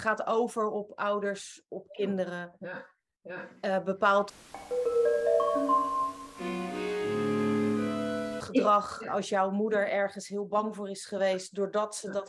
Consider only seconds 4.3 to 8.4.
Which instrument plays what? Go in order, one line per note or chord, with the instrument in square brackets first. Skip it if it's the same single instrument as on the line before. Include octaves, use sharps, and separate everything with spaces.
[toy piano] G5
B4
A#4
D5
E5
C#6
C#4
C6
[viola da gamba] F#3 B3 F4
[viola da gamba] D#4 F#4 [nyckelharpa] G#4
[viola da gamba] A2 D3 C4
[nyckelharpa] B4 E5